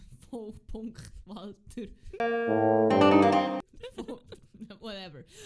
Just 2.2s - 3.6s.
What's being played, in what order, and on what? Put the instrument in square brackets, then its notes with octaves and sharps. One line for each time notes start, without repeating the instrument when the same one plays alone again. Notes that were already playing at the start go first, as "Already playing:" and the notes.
Already playing: [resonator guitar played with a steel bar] A#3
[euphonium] A2
[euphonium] G2 [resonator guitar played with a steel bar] C4
[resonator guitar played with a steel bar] D4
D#4
A#3
C4